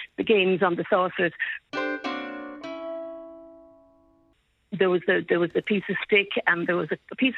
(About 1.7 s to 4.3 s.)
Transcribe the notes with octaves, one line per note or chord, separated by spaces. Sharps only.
D4 G4 C5
A#3 C4 D4 F#4 C#5
C#4 E4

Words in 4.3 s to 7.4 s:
There was the there was the piece of stick and there was a, a piece